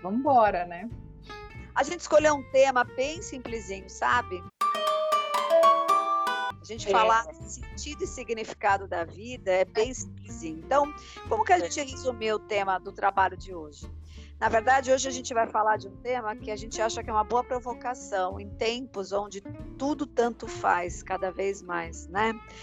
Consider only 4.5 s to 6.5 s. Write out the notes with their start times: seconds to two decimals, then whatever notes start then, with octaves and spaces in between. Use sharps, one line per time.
4.61 D6
4.75 D#5
4.87 D6
5.12 D5 D6
5.34 B5
5.38 C6
5.50 E4
5.63 C#6
5.88 G4 D6
6.27 B4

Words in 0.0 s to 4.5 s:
Vamos embora, né? A gente escolheu um tema bem simplesinho, sabe?